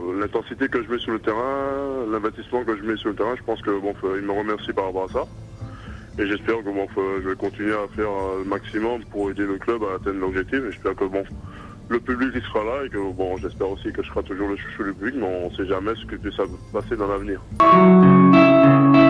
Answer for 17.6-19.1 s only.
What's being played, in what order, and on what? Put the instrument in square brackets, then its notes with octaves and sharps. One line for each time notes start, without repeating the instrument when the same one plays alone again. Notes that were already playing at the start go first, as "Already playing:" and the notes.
Already playing: [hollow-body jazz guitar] E4 [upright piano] C#6
[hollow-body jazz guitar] F#3
C#3
E4
C#3
E4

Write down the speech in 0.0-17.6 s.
l'intensité que je mets sur le terrain, l'investissement que je mets sur le terrain, je pense que bon, il me remercie par rapport à ça. Et j'espère que bon, je vais continuer à faire euh, le maximum pour aider le club à atteindre l'objectif. J'espère que bon, le public il sera là et que bon, j'espère aussi que je serai toujours le chouchou du public, mais on sait jamais ce qui peut se passer dans l'avenir.